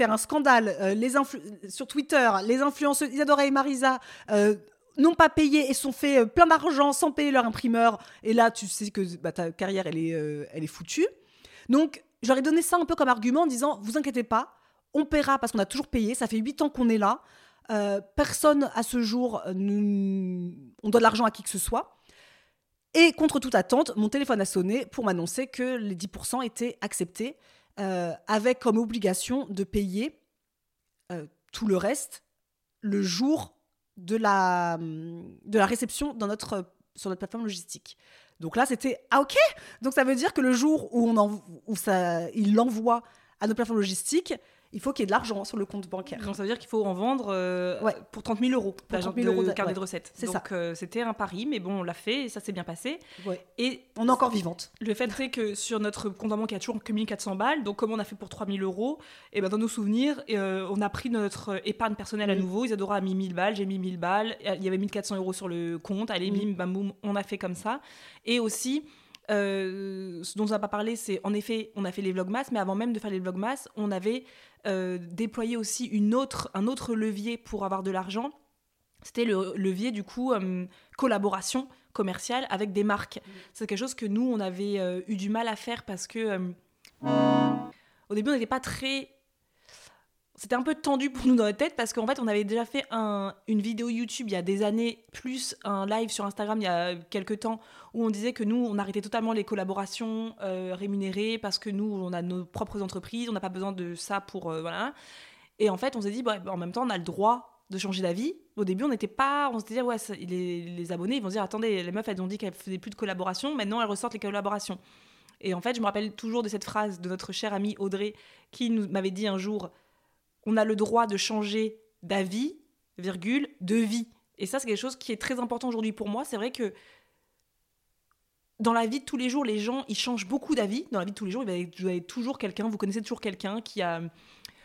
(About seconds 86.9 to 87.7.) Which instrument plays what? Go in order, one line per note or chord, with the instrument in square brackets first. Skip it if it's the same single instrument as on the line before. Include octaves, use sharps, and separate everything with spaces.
[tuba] C#3 [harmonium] A3 D#4 [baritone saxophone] B3